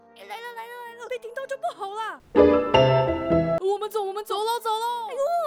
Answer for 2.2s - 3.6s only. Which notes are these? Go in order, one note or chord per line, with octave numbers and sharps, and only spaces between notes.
A#3 D4 G#4 B4 D5
E6
C3 E5 A5 F7
E4 E5
E3 E5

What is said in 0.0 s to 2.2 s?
来了来了来了！被听到就不好啦！